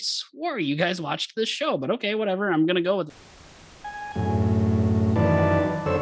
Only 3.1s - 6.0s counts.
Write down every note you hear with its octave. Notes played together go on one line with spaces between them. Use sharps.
G#5
F#2 A2
F#2 D#3 E3 B4 D5 A5
F#2 D3 A4 C5 C#5 E6